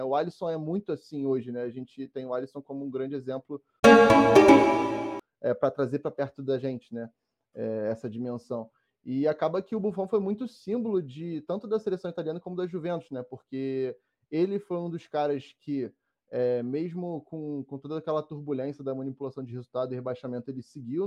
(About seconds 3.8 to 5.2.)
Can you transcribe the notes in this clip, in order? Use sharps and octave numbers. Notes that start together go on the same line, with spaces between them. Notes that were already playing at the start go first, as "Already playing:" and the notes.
A#3 C#4
C#4 E4
D#4 G4
C#4 E4